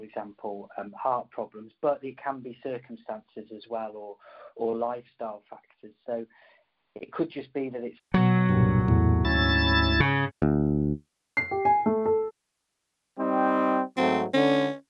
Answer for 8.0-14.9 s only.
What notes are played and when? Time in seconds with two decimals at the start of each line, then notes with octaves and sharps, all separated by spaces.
8.14 B2 F#3
8.49 C2 G2 A#2
8.88 E2 A2
9.25 D2 G#2 C#4 E4 A6
10.00 C#3
10.42 D2
11.37 C7
11.51 G4
11.65 G#5
11.86 A3
12.06 A4
13.18 G3 C4 D#4
13.97 G#2 F#3 A3 C4
14.34 D3 C#4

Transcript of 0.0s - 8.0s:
example, um, heart problems, but it can be circumstances as well or, or lifestyle factors. So it could just be that it's